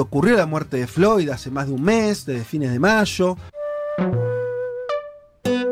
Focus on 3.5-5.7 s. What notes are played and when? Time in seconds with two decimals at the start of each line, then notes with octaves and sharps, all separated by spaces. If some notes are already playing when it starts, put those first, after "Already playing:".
3.54 D5
3.98 F3 F#3
4.13 A#2 B4
4.89 D5
5.45 B3 B4